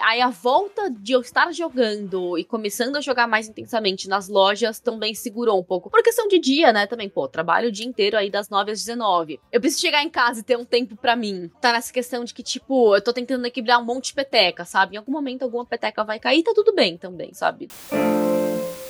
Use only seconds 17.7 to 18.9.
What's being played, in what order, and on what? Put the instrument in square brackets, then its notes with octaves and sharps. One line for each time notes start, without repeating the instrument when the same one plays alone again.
[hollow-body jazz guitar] F3 A3 D4 [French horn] C5